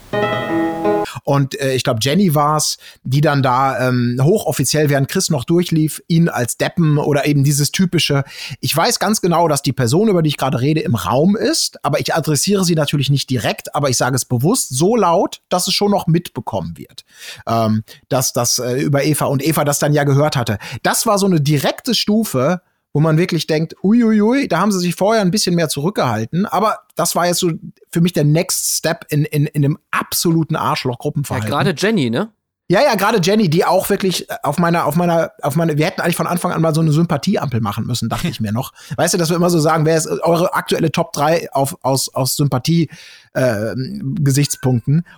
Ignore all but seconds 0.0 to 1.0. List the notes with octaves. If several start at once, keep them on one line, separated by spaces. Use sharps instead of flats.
G#3 D#5
E5
D#5
E3
G#3